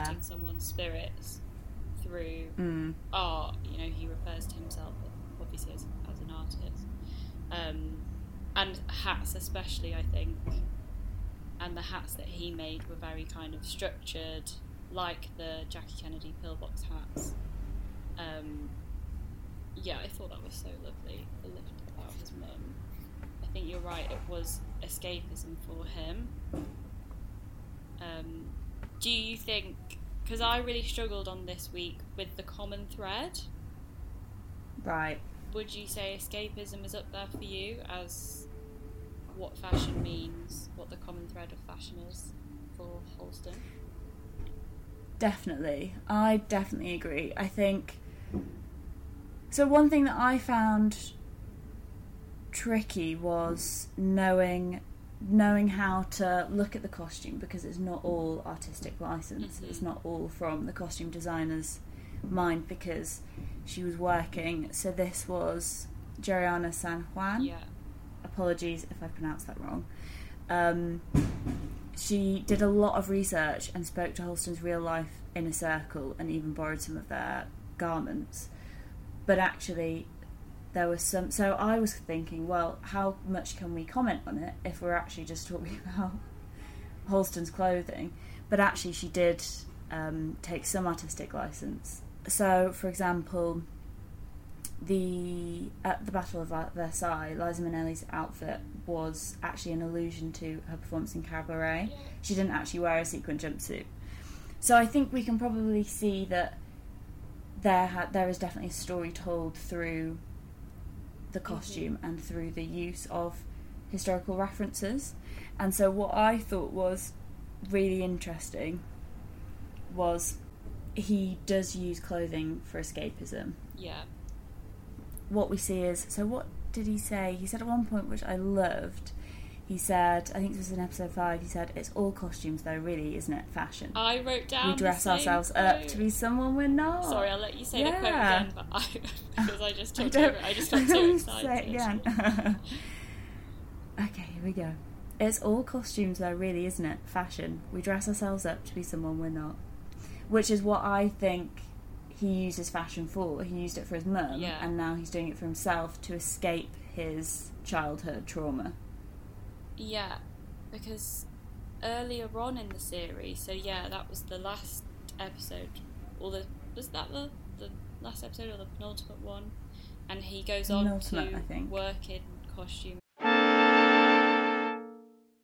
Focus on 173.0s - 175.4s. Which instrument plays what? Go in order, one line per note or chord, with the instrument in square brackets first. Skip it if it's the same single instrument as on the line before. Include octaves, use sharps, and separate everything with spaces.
[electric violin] A#3 A4 [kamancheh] C4 D4 [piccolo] A5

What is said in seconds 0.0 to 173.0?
lifting someone's spirits through Mm, art. You know, he refers to himself obviously as, as an artist, um, and hats especially. I think, and the hats that he made were very kind of structured, like the Jackie Kennedy pillbox hats. Um, yeah, I thought that was so lovely. The lift about his mum. I think you're right. It was escapism for him. Um, do you think? Because I really struggled on this week with the common thread. right. would you say escapism is up there for you as what fashion means, what the common thread of fashion is for Halston? Definitely. I definitely agree. I think. So, one thing that I found tricky was knowing knowing how to look at the costume because it's not all artistic license. Mhm. It's not all from the costume designer's mind because she was working. So this was Jeriana San Juan. Yeah. Apologies if I pronounced that wrong. Um, she did a lot of research and spoke to Halston's real life inner circle and even borrowed some of their garments. But actually, there was some. So I was thinking, well, how much can we comment on it if we're actually just talking about Halston's clothing? But actually, she did um, take some artistic license. So, for example, the at the Battle of Versailles, Liza Minnelli's outfit was actually an allusion to her performance in Cabaret. She didn't actually wear a sequin jumpsuit, so I think we can probably see that there ha- there is definitely a story told through the mm-hmm. costume and through the use of historical references. And so, what I thought was really interesting was he does use clothing for escapism Yeah. What we see is so what did he say he said at one point which i loved he said i think this was in episode 5 he said it's all costumes though really isn't it fashion I wrote down. we dress ourselves up to be someone we're not Sorry, I'll let you say the quote Yeah. again, but I, because I just I talked don't- over it. I just got I so excited. say it again okay here we go it's all costumes though really isn't it fashion we dress ourselves up to be someone we're not which is what i think he uses fashion for he used it for his mum Yeah. and now he's doing it for himself to escape his childhood trauma Yeah, because earlier on in the series, so yeah, that was the last episode, or the was that the the last episode or the penultimate one, and he goes on Penultimate, to work in costume